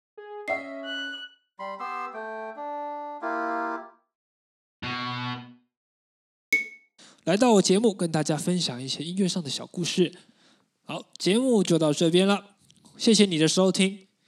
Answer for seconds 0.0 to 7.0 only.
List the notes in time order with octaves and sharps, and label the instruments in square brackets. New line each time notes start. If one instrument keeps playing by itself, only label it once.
[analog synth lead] G#4
[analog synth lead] C#4 [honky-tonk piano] D#5 E5 [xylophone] C7
[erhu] F#6
[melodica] G3 B5 C6
B3 G4 C6 E6
A3 G5
D4
A#3 E4 F4 G4
[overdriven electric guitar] B2
[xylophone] C#7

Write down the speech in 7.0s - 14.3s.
来到我节目跟大家分享一些音乐上的小故事。好，节目就到这边了，谢谢你的收听，